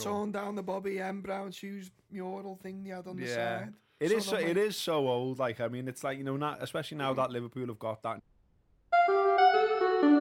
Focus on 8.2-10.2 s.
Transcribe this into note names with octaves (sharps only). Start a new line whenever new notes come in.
F5
G4
F#5
A4
F#4
D4